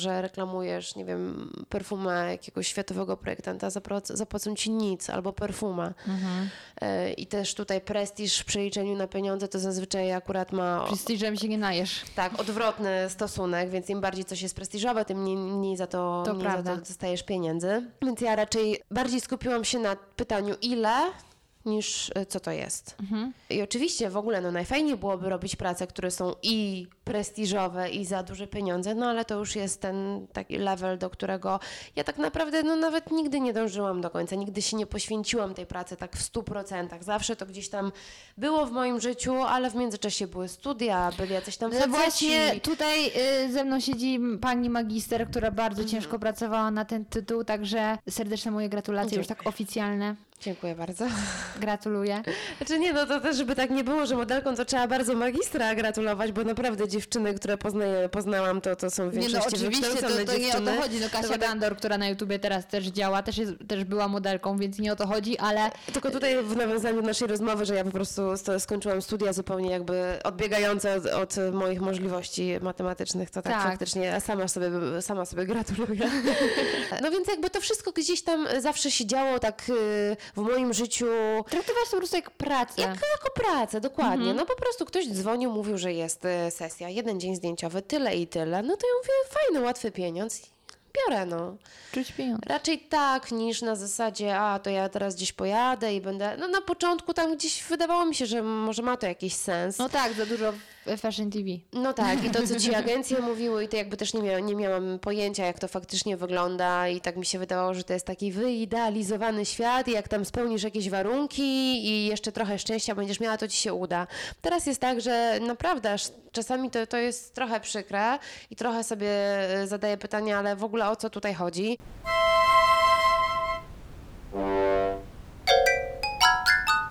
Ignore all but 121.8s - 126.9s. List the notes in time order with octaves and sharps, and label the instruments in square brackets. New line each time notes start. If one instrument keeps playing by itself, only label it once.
[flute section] E5 C6
[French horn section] G2
[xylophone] A#4 C5 C#5 F5 F#5
G6 B6 D7
G#5
F#5 A#5 B5 E6 F6 G#6
F6 F#6 G#6 A6 C7
A5 D#6 F#6